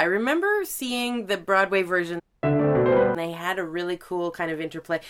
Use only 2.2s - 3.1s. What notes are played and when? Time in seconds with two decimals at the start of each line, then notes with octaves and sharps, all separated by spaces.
2.43 D3 E5
2.59 A3 C4 D5
2.75 B2 D5
2.86 C5
2.91 G3 B3 B4